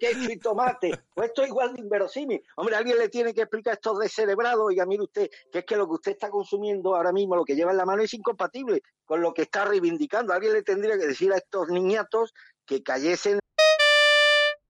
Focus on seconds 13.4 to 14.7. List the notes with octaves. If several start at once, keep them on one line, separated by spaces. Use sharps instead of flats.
D#5
D5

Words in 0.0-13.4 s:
queso y tomate. Pues esto es igual de inverosímil. Hombre, alguien le tiene que explicar esto de cerebrado, y a mire usted, que es que lo que usted está consumiendo ahora mismo, lo que lleva en la mano es incompatible con lo que está reivindicando. Alguien le tendría que decir a estos niñatos que cayesen